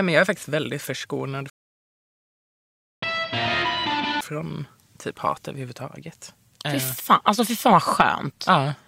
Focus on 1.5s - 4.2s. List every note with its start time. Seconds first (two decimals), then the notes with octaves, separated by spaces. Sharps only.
3.03 E5
3.34 A#2 A#3
3.46 F4 D#5
3.66 B5
3.87 D4
4.04 D4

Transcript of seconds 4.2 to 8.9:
från typ hat överhuvudtaget. Fy Eh, fan, alltså fy fan vad skönt. ja.